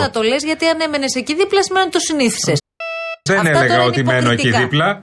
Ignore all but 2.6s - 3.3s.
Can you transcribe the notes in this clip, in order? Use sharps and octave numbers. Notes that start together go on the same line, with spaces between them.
E5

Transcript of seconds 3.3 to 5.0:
Δεν έλεγα ότι μένω εκεί δίπλα.